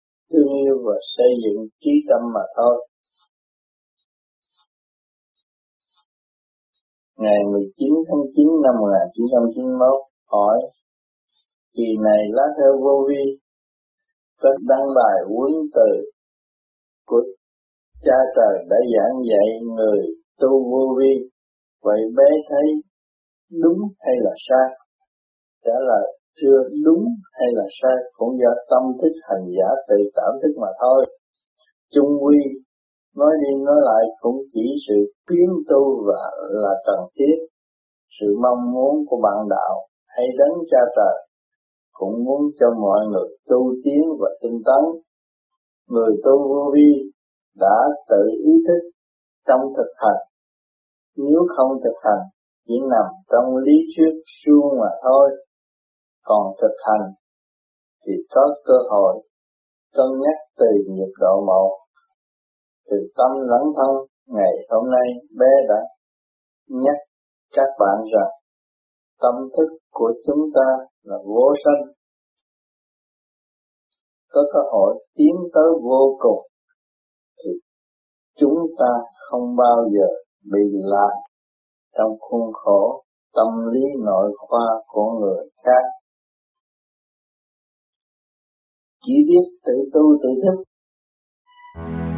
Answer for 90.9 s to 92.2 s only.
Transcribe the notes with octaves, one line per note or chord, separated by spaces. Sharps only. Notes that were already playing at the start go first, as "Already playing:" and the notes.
B5
E2 E3 G#3 B3